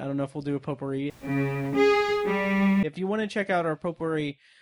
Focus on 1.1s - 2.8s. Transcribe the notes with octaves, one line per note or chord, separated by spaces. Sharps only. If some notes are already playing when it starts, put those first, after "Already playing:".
C#3
G#4
G3